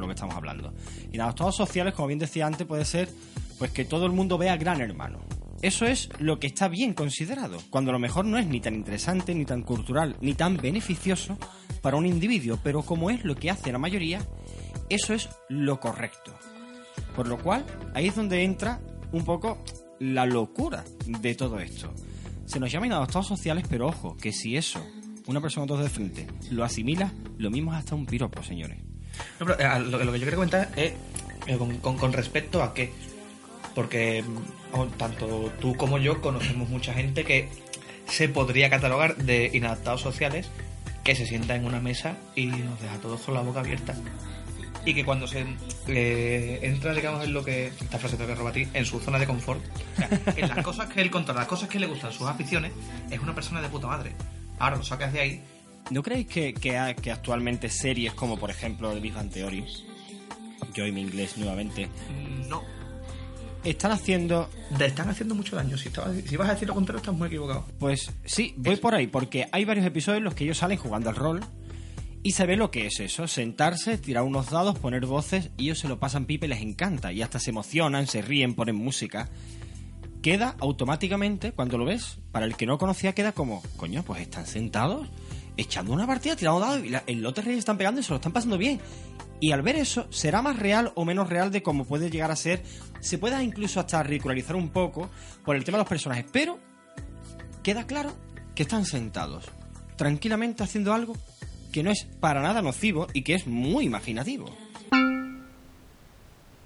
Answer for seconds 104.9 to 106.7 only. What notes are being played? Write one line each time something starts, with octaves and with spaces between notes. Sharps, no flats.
C4 E6 F6 A6 C#7 D7